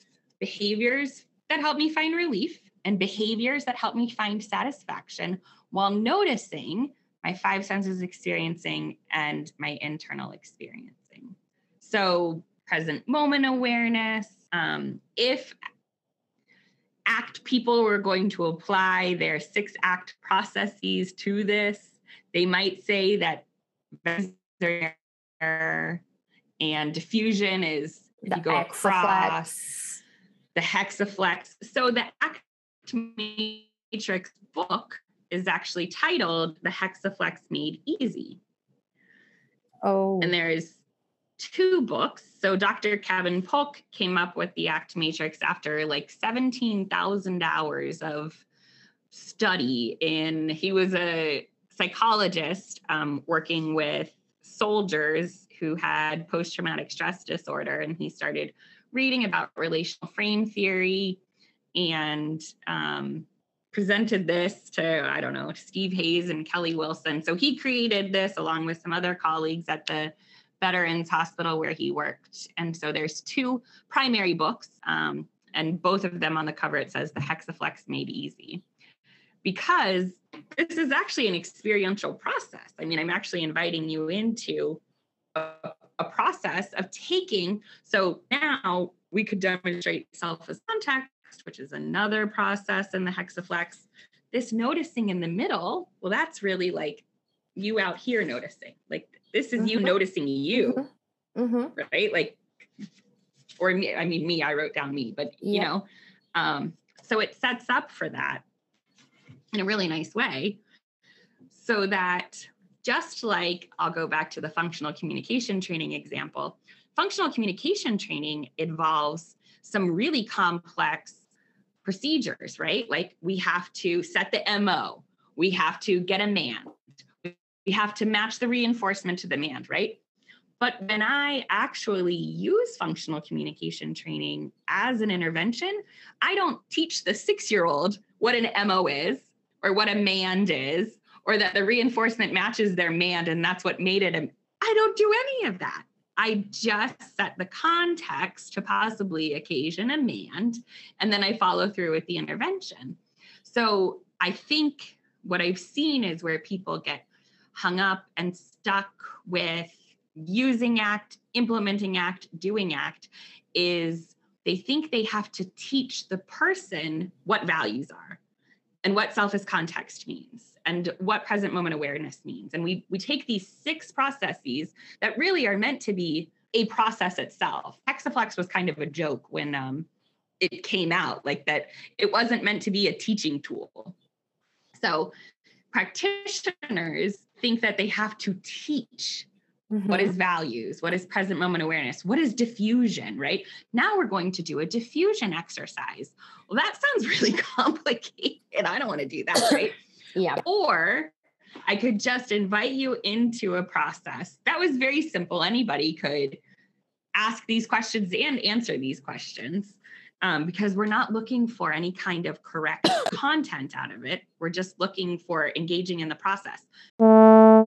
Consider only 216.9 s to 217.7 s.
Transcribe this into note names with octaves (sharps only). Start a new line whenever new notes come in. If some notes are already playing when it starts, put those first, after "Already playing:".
A3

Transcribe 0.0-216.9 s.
behaviors that help me find relief and behaviors that help me find satisfaction while noticing my five senses experiencing and my internal experiencing. So, present moment awareness. Um, if ACT people were going to apply their six ACT processes to this, they might say that and defusion is the you go across the hexaflex. So the ACT matrix book is actually titled The Hexaflex Made Easy. Oh. And there is two books. So Dr. Kevin Polk came up with the ACT matrix after like 17,000 hours of study in he was a psychologist um, working with soldiers who had post-traumatic stress disorder and he started reading about relational frame theory and um, presented this to i don't know steve hayes and kelly wilson so he created this along with some other colleagues at the veterans hospital where he worked and so there's two primary books um, and both of them on the cover it says the hexaflex made easy because this is actually an experiential process i mean i'm actually inviting you into a, a process of taking so now we could demonstrate self as context which is another process in the hexaflex. This noticing in the middle, well, that's really like you out here noticing. Like this is mm-hmm. you noticing you, mm-hmm. mm-hmm. right? Like, or me, I mean, me, I wrote down me, but yeah. you know, um, so it sets up for that in a really nice way so that just like I'll go back to the functional communication training example, functional communication training involves some really complex procedures, right? Like we have to set the MO, we have to get a MAND, we have to match the reinforcement to the MAND, right? But when I actually use functional communication training as an intervention, I don't teach the six year old what an MO is or what a MAND is or that the reinforcement matches their MAND and that's what made it a. I don't do any of that. I just set the context to possibly occasion a MAND, and then I follow through with the intervention. So I think what I've seen is where people get hung up and stuck with using ACT, implementing ACT, doing ACT is they think they have to teach the person what values are and what self as context means and what present moment awareness means. And we we take these six processes that really are meant to be a process itself. Hexaflex was kind of a joke when um, it came out, like that it wasn't meant to be a teaching tool. So practitioners think that they have to teach Mm-hmm. What is values? What is present moment awareness? What is defusion, right? Now we're going to do a defusion exercise. Well, that sounds really complicated. I don't want to do that, right? yeah. Or I could just invite you into a process that was very simple. Anybody could ask these questions and answer these questions um, because we're not looking for any kind of correct content out of it. We're just looking for engaging in the process.